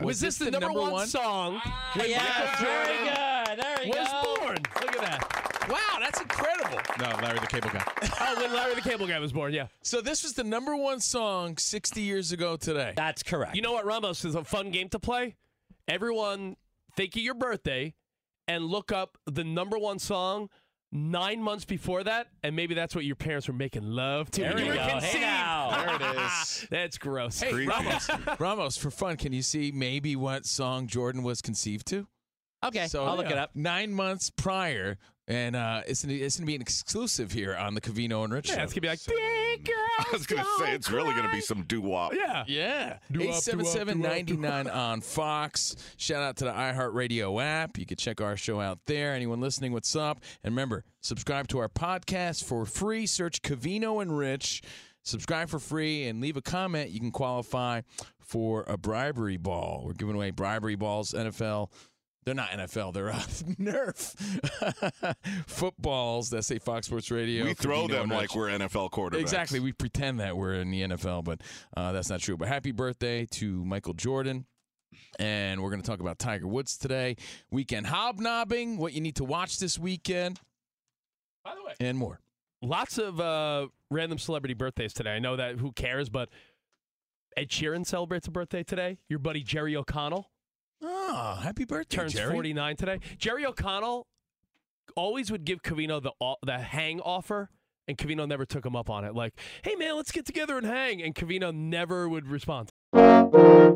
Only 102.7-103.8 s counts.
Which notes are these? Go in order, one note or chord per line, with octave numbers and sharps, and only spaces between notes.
F#2 A#3
D#3 F3 A#4